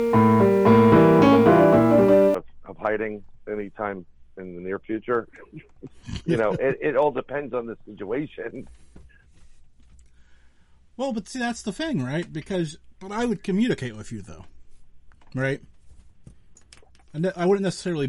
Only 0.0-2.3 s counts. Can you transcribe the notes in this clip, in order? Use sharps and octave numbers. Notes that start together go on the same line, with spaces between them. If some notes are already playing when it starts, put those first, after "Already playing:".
Already playing: A#3
A2
G3
A2 A#3
E3 G3
A2 C#4
A#3
E3 G3 F4
D4
A#2 E4
D4
G3
D4